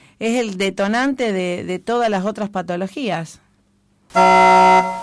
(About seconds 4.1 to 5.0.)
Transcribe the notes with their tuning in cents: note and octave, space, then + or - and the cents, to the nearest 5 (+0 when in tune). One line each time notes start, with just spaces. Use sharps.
F#3 +10 F5 -40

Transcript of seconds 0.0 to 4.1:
es el detonante de, todas las otras patologías.